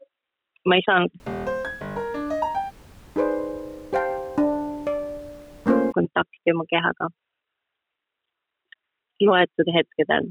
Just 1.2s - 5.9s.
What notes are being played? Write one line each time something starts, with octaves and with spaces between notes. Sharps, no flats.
D#1
C5
G#6
G1
A#4
D4
D#5
A#5
G5
D#4 G#4 B4 C5 D5
G4 C5 F5 G5 A5
D4
D5
A3 A#3 C#4 F4 C5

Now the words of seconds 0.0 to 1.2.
ma ei saanud